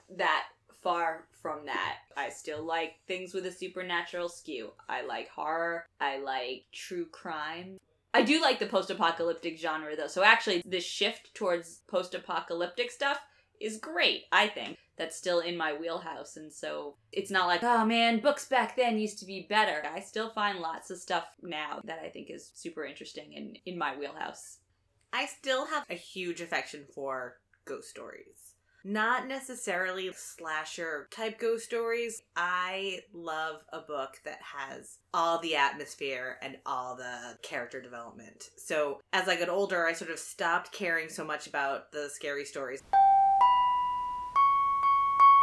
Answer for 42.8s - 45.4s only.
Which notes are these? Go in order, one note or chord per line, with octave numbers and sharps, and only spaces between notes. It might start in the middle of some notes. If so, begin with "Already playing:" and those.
G5
B5
C#6
C#6
C#6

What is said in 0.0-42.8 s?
that far from that. I still like things with a supernatural skew. I like horror. I like true crime. I do like the post apocalyptic genre though. So actually, this shift towards post apocalyptic stuff is great, I think. That's still in my wheelhouse. And so it's not like, oh man, books back then used to be better. I still find lots of stuff now that I think is super interesting and in my wheelhouse. I still have a huge affection for ghost stories. Not necessarily slasher type ghost stories. I love a book that has all the atmosphere and all the character development. So, as I got older, I sort of stopped caring so much about the scary stories